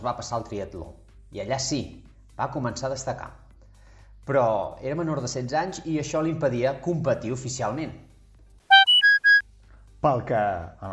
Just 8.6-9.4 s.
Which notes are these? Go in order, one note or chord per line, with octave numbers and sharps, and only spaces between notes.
G5
F#7
G#6
G#6